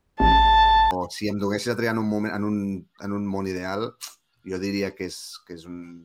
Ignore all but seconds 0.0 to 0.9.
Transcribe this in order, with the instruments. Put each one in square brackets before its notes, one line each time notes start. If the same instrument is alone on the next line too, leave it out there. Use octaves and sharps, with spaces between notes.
[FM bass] A1 [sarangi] A5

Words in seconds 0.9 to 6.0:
si em donessis a triar en un, moment, en un, en un món ideal, jo diria que és, que és un,